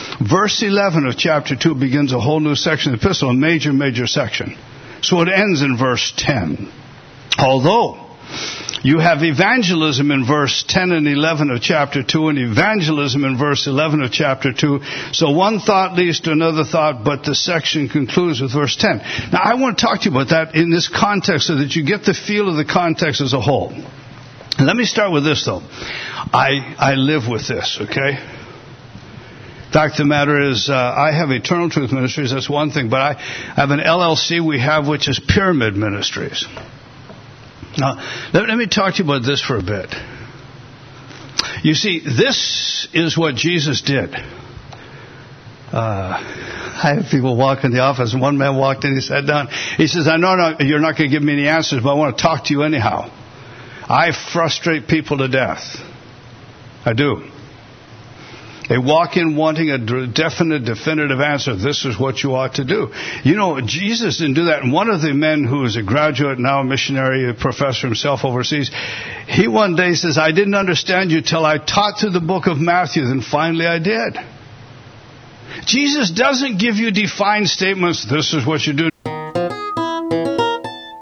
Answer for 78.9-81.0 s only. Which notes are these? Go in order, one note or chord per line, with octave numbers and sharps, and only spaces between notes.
D#3
F3
G#4
E4
E3
C#4
A#4
A5